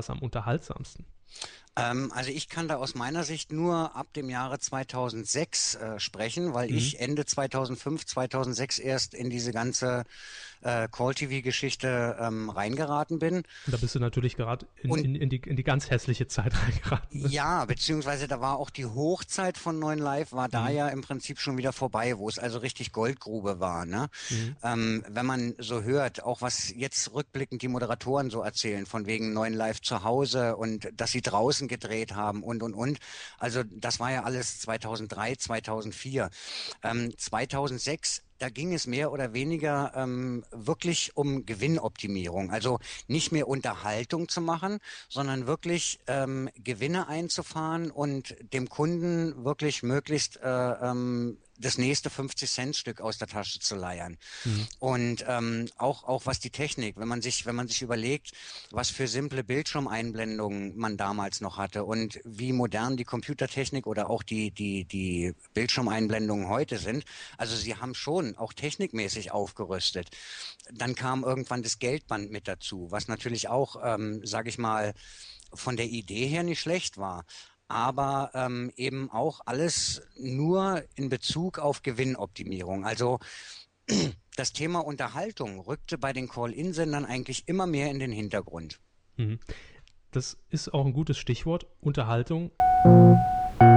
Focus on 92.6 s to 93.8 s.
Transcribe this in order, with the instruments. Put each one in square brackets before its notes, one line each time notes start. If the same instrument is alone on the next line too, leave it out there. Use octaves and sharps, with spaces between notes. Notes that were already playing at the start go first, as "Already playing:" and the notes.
Already playing: [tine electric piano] F#5
A#2 F3
A#2 F#5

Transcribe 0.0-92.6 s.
es am unterhaltsamsten? Ähm, also ich kann da aus meiner Sicht nur ab dem Jahre 2006 äh, sprechen, weil mhm. ich Ende 2005, 2006 erst in diese ganze äh, Call-TV-Geschichte ähm, reingeraten bin. Da bist du natürlich gerade in, in, in, die, in die ganz hässliche Zeit reingeraten. Ne? Ja, beziehungsweise da war auch die Hochzeit von Neuen Live, war da mhm. ja im Prinzip schon wieder vorbei, wo es also richtig Goldgrube war. Ne? Mhm. Ähm, wenn man so hört, auch was jetzt rückblickend die Moderatoren so erzählen, von wegen Neuen Live zu Hause und dass sie draußen gedreht haben und, und, und. Also das war ja alles 2003, 2004. Ähm, 2006 da ging es mehr oder weniger ähm, wirklich um Gewinnoptimierung. Also nicht mehr Unterhaltung zu machen, sondern wirklich ähm, Gewinne einzufahren und dem Kunden wirklich möglichst äh, ähm, das nächste 50-Cent-Stück aus der Tasche zu leiern. Mhm. Und ähm, auch, auch was die Technik, wenn man sich, wenn man sich überlegt, was für simple Bildschirmeinblendungen man damals noch hatte und wie modern die Computertechnik oder auch die, die, die Bildschirmeinblendungen heute sind. Also sie haben schon auch technikmäßig aufgerüstet. Dann kam irgendwann das Geldband mit dazu, was natürlich auch, ähm, sage ich mal, von der Idee her nicht schlecht war aber ähm, eben auch alles nur in Bezug auf Gewinnoptimierung. Also das Thema Unterhaltung rückte bei den Call-In-Sendern eigentlich immer mehr in den Hintergrund. Mhm. Das ist auch ein gutes Stichwort, Unterhaltung.